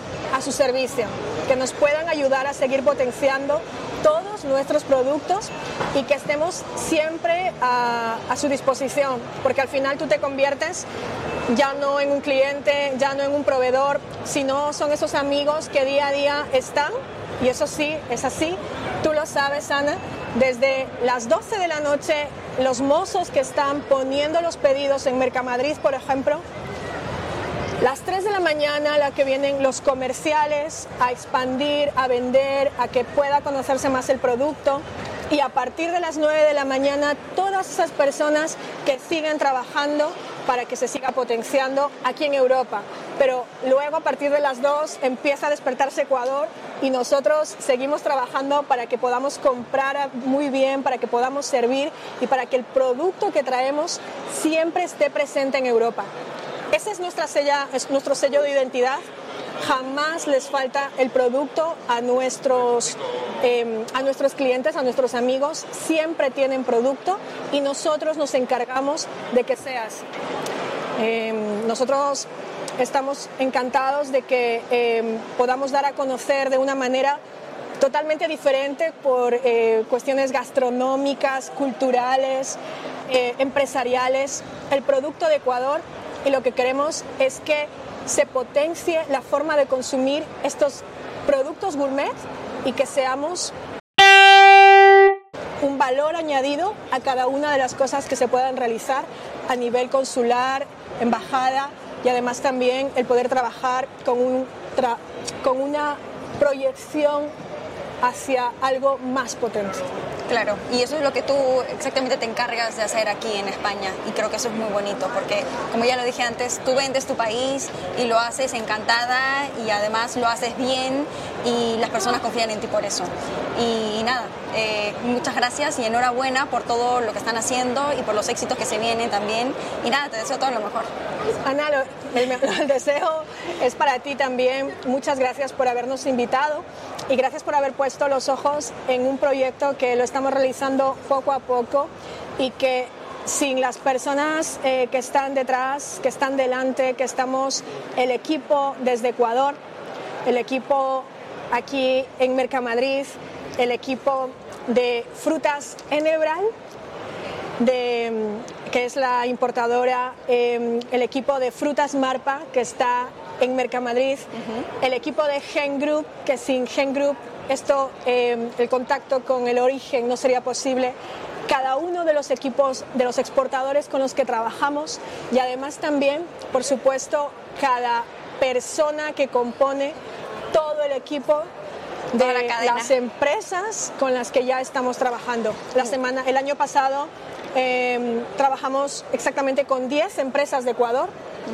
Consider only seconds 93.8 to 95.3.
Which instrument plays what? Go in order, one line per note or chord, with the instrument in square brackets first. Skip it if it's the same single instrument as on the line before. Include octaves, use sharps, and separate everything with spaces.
[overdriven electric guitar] G4